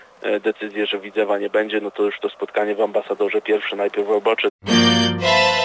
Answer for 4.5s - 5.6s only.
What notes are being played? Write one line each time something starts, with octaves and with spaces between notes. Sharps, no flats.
G2 F3 A#3 F#4 D5 G6
B4 C5 E5 F5 A5 B5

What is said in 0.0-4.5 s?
decyzję, że Widzewa nie będzie, no to już to spotkanie w ambasadorze pierwsze, najpierw robocze,